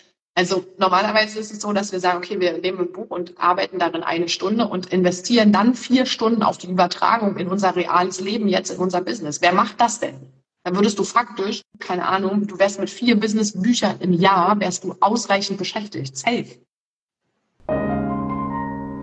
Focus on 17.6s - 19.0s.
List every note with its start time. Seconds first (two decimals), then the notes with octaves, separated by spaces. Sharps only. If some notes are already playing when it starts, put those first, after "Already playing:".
17.69 D#2 C#3 G#3 D#5
17.89 F5
18.09 C6
18.29 C6
18.50 A#5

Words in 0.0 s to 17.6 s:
Also normalerweise ist es so, dass wir sagen, okay, wir nehmen ein Buch und arbeiten darin eine Stunde und investieren dann vier Stunden auf die Übertragung in unser reales Leben jetzt in unser Business. Wer macht das denn? Dann würdest du faktisch, keine Ahnung, du wärst mit vier Business-Büchern im Jahr, wärst du ausreichend beschäftigt. Safe.